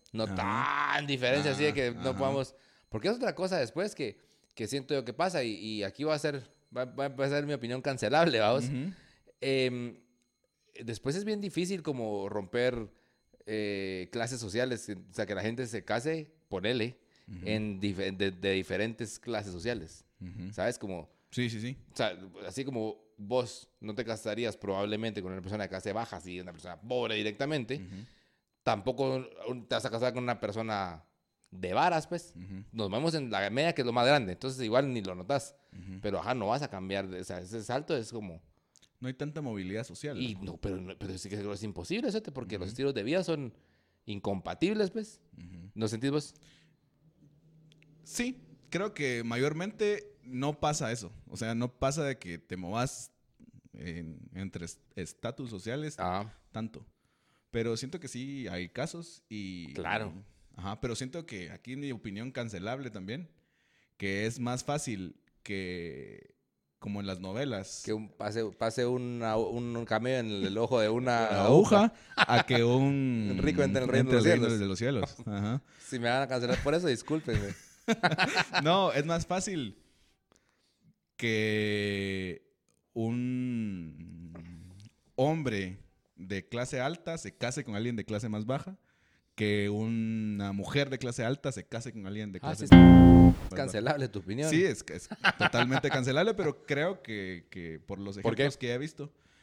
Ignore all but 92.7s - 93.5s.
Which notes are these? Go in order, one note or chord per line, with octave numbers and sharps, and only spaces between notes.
A#1 F2 C4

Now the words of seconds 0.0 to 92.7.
no Ajá. tan diferencia así de que no podamos... Porque es otra cosa después que, que siento yo que pasa y, y aquí va a ser, va, va a ser mi opinión cancelable, vamos. Em, después es bien difícil como romper eh, clases sociales, o sea, que la gente se case, ponele, en de, de diferentes clases sociales. ¿sabes? Como... Sí, sí, sí. O sea, así como vos no te casarías probablemente con una persona de clase baja, si una persona pobre directamente, tampoco te vas a casar con una persona de varas, pues. Nos vemos en la media, que es lo más grande, entonces igual ni lo notas. Pero ajá, no vas a cambiar, o sea, ese salto es como... No hay tanta movilidad social. Y no, pero, pero sí que es imposible, eso, porque los estilos de vida son incompatibles, pues. ¿No sentís vos? Sí, creo que mayormente no pasa eso. O sea, no pasa de que te movas en- entre est- estatus sociales Ajá. tanto. Pero siento que sí hay casos y... Claro. Ajá, pero siento que aquí mi opinión cancelable también, que es más fácil que como en las novelas. Que un, pase, pase una- un, un cameo en el, ojo de una una aguja a que un rico entre en el reino entre los cielos. de los cielos. Ajá. Si me van a cancelar por eso, discúlpenme. No, es más fácil que un hombre de clase alta se case con alguien de clase más baja que una mujer de clase alta se case con alguien de Ah, clase sí es